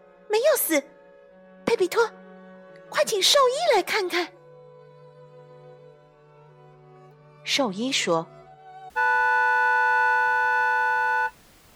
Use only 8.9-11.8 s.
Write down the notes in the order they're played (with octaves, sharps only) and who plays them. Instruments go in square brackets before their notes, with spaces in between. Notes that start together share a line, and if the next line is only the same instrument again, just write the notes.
[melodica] B4 A5